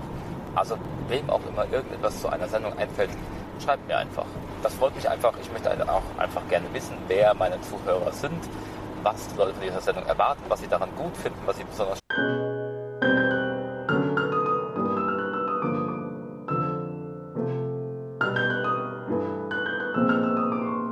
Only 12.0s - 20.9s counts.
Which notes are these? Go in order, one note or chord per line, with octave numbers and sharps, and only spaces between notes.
G6
B2 G#3 C#4 F#6
E2 B2 G3 C4 G6
G6
F#6
F#2 D3 F#3 A3 C#4 F6
F6
D#6
D#6
G2 E3 G3 A#3 D#6
D#6
E6
F6
F#6
E6
D#6
G2 D3 F3 A#3 D6
D#6
D6
F2 D3 F3 E6
C3 F3 A3
B2 G3 B3 F6
G6
F#6
D#6
G2 E3 A3
F#6
G6
F#6
A#2 F3 G#3 C4 E6
F6
E6
D#6
D6
C6
C#6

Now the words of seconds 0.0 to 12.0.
Also wem auch immer irgendetwas zu einer Sendung einfällt, schreibt mir einfach. Das freut mich einfach. Ich möchte auch einfach gerne wissen, wer meine Zuhörer sind, was die Leute von dieser Sendung erwarten, was sie daran gut finden, was sie besonders